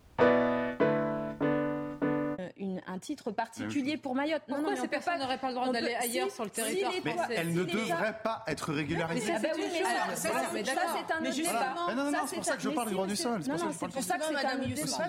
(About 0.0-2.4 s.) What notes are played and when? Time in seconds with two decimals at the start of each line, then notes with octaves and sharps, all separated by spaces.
0.18 B2 B3 E4 B4 D5
0.80 D3 A3 E4 B4
1.41 D3 B3 D4
2.02 D3 B3 D4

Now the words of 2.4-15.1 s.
une, un titre particulier pour Mayotte. Pourquoi ces personnes n'auraient pas le droit d'aller ailleurs sur le territoire Mais elles ne devraient pas être régularisées. Mais ça, c'est un autre débat. Non, non, c'est pour ça que je parle du droit du sol. C'est pour ça que débat.